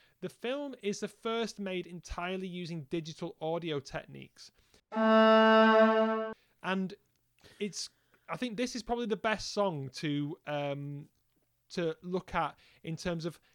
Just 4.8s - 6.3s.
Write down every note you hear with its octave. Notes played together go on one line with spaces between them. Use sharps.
A3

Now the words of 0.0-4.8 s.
the film is the first made entirely using digital audio techniques,